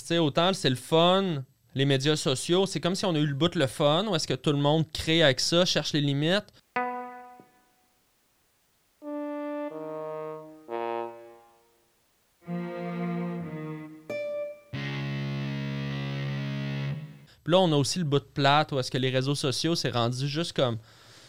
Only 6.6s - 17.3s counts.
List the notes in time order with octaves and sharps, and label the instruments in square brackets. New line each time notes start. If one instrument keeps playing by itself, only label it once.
[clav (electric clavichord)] B3
[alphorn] D4
D#3
A#2
[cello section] F3 A#3
D#3
[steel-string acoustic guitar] D5
[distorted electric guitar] C#3 G#3